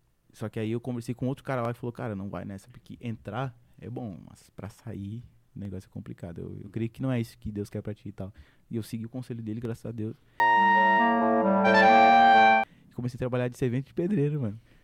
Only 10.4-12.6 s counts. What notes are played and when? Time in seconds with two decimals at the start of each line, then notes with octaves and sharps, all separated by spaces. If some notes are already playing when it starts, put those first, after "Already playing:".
Already playing: A2 A#5
10.53 G3
10.75 A2
10.98 A#3
11.20 A2
11.42 G3
11.65 A2 G5
11.74 A5
11.83 A#3 G5
12.10 A2
12.33 A3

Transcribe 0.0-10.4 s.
só que aí eu conversei com outro cara lá e falou, cara, não vai nessa, porque entrar é bom, mas pra sair, o negócio é complicado. Eu, eu creio que não é isso que Deus quer pra ti e tal. E eu segui o conselho dele, graças a Deus.